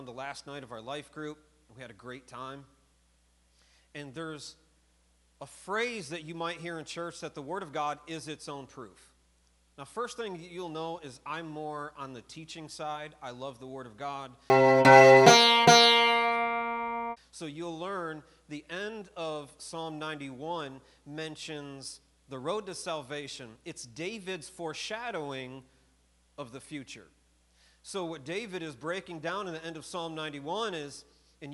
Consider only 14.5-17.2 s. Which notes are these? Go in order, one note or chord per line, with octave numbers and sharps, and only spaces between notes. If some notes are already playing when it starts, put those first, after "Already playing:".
Already playing: C3
C3
A#3
A#3